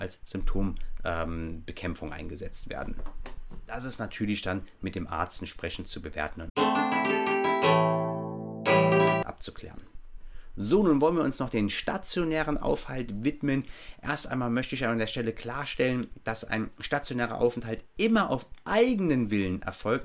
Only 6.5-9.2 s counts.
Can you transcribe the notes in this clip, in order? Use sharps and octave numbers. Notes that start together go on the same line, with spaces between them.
D3 A3 C4
D4
E4
G4 A4
G4
E4
A2 E3 A3
A2 E3 G3 E4
G4
E4
G4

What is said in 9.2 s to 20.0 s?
abzuklären. So, nun wollen wir uns noch den stationären Aufhalt widmen. Erst einmal möchte ich an der Stelle klarstellen, dass ein stationärer Aufenthalt immer auf eigenen Willen erfolgt